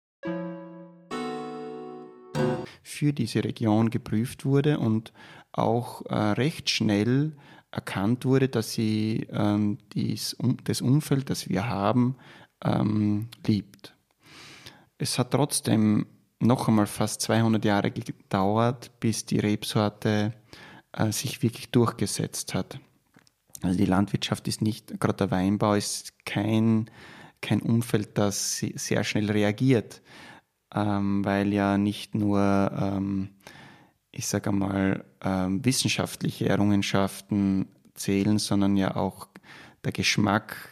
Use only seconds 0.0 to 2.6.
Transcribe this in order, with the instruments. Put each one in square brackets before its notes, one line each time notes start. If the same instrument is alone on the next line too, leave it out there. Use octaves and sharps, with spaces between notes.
[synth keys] F3 E4 C#5
[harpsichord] D#3 B3 C4 [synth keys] F#4 A4
[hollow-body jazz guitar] D2 B2 [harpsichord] F3 D#4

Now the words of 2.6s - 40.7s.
für diese Region geprüft wurde und auch äh, recht schnell erkannt wurde, dass sie ähm, dies, um, das Umfeld, das wir haben, ähm, liebt. Es hat trotzdem noch einmal fast 200 Jahre gedauert, bis die Rebsorte äh, sich wirklich durchgesetzt hat. Also die Landwirtschaft ist nicht, gerade der Weinbau ist kein, kein Umfeld, das sehr schnell reagiert ähm, weil ja nicht nur, ähm, ich sage einmal, ähm, wissenschaftliche Errungenschaften zählen, sondern ja auch der Geschmack